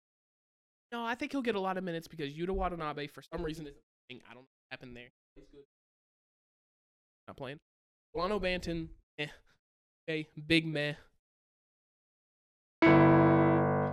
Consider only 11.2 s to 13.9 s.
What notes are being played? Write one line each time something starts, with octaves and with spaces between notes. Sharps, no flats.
G1 E4 C#7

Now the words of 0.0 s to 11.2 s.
No, I think he'll get a lot of minutes because Yuta Watanabe, for some reason, is. I don't know what happened there. Not playing. Lano Banton, eh. Okay, big meh.